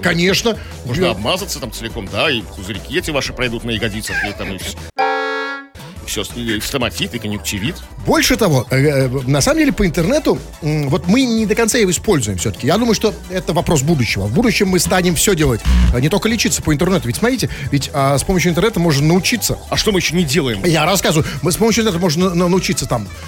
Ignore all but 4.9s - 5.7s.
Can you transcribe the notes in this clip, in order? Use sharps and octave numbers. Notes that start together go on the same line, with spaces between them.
C#4 A4 C5 G5 G#5 A#5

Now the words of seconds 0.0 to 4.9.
конечно. Можно обмазаться там целиком, да, и пузырьки эти ваши пройдут на ягодицах, и там и